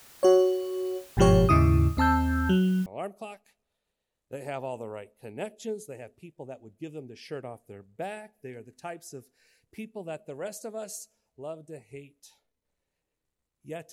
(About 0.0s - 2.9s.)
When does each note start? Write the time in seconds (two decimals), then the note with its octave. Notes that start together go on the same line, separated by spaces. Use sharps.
0.23 F#4 C#5
1.17 G1 G#2 B2 F3 G4 C#5
1.49 D#2 G#2 C#3 E4 D#6
1.97 D#2 C4 A5 E6 G6
2.49 F#3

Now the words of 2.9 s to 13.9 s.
alarm clock. They have all the right connections. They have people that would give them the shirt off their back. They are the types of people that the rest of us love to hate. Yet,